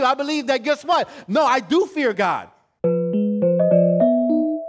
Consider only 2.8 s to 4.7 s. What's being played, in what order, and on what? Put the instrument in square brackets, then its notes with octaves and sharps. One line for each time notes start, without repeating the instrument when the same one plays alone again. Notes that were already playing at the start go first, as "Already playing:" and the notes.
[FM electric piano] F3 [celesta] B4
[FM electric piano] G#3
[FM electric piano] F3 [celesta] C5
[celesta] D#5
[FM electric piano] F3 [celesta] D5
[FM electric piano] B3 [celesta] E5
[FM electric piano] D#4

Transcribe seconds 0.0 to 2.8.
I believe that, guess what? No, I do fear God.